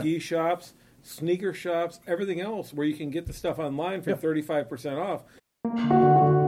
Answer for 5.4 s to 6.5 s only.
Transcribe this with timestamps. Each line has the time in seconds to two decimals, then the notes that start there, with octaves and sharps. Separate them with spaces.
5.65 A#3
5.84 D3
5.91 F#4
6.03 D3
6.16 F#4
6.22 D3